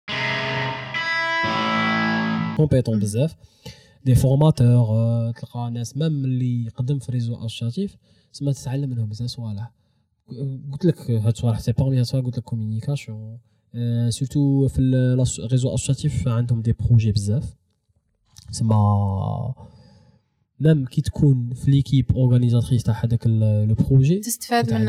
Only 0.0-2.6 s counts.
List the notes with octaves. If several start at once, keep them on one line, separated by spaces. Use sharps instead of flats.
C3 G#3
E4
A2 E3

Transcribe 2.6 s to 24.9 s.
compétents مهم. بزاف. des formateurs تلقى ناس même اللي يقدم في réseau associatif تسمى تتعلم منهم بزاف صوالح. قلت لك هاد صوالح c'est parmi هاد صوالح قلت لك communication surtout في ال réseau associatif عندهم des projets بزاف. تسمى même كي تكون في l'équipe organisatrice تاع هذاك le projet تستفاد من.